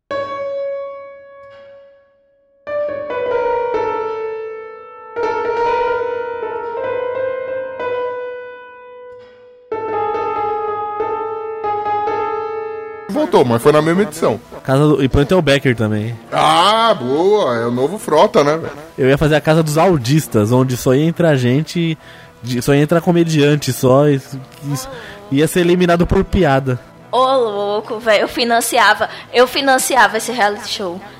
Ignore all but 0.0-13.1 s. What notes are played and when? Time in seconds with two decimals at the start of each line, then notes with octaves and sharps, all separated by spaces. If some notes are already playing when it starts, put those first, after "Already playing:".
0.11 C#5
2.67 D5
2.89 C#5
3.10 B4
3.26 B4
3.31 A#4
3.74 A4
5.16 A#4
5.23 A4
5.45 A#4
5.57 A#4
5.66 B4
5.87 A#4
6.43 A4
6.51 A#4
6.77 C5
6.84 B4
7.15 C5
7.48 C5
7.79 B4
9.72 A4
9.88 A4
9.93 G#4
10.14 A4
10.36 G#4
10.68 G#4
11.00 A4
11.64 G#4
11.85 G#4
12.07 A4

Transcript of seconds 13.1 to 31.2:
voltou, mas foi na mesma edição. Casa do... E pronto é o Becker também. Ah, boa, é o novo Frota, né, velho? Eu ia fazer a casa dos audistas, onde só ia entrar gente. Só ia entrar comediante só. Isso, isso- ia ser eliminado por piada. Ô, louco, velho, eu financiava, eu financiava esse reality show.